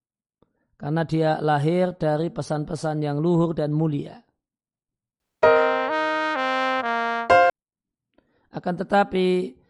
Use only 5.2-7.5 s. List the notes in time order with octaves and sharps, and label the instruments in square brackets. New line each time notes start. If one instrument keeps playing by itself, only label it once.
[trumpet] C4 [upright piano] A#4 D#5
[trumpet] D#4
C4
A#3
[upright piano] C5 F5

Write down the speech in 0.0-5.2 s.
Karena dia lahir dari pesan-pesan yang luhur dan mulia.